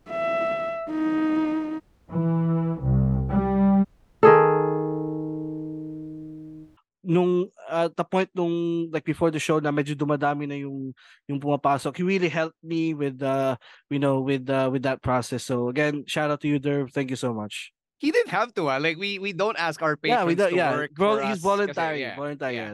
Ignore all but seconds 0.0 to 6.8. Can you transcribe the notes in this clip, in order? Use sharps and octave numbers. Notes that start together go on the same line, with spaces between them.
E5
D#4
E3
C2
G3
D#3 G#4 A4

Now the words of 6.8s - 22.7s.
nung at the point nung like before the show na medyo dumadami na yung yung pumapasok he really helped me with uh you know with uh with that process so again shout out to you Derv thank you so much He didn't have to. Uh. Like we we don't ask our patrons yeah we do, to yeah work. Bro, for he's us voluntary kasi, yeah, voluntary yeah.